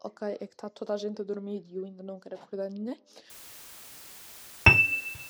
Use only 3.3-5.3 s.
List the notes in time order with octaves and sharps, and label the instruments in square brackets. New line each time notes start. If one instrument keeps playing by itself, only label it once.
[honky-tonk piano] E7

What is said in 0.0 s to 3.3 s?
Ok, é que está toda a gente a dormir e eu ainda não quero acordar ninguém.